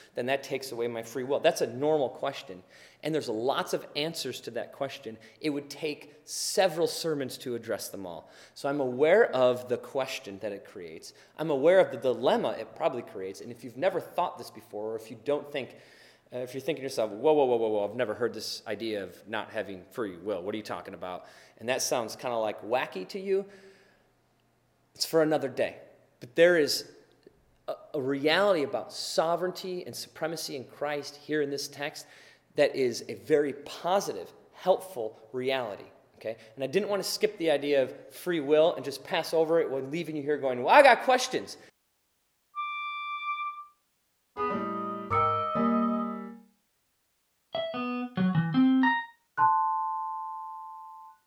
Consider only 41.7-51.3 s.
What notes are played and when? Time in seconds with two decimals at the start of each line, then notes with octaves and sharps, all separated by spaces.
42.56 D6
44.37 B3 G#4
44.50 A2 G3 D#5
45.11 G#2 A#4 D#5 G5 D6 E6 C#7
45.55 G3 A#3 G#5
47.55 E5
47.74 B3
48.17 F#3
48.35 E3
48.54 C4
48.83 A#5
49.38 A5 C6 F#6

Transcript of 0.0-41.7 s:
then that takes away my free will. That's a normal question. And there's lots of answers to that question. It would take several sermons to address them all. So I'm aware of the question that it creates. I'm aware of the dilemma it probably creates. And if you've never thought this before, or if you don't think, uh, if you're thinking to yourself, whoa, whoa, whoa, whoa, whoa, I've never heard this idea of not having free will. What are you talking about? And that sounds kind of like wacky to you. It's for another day. But there is a, a reality about sovereignty and supremacy in Christ here in this text that is a very positive, helpful reality. Okay? And I didn't want to skip the idea of free will and just pass over it leaving you here going, Well, I got questions.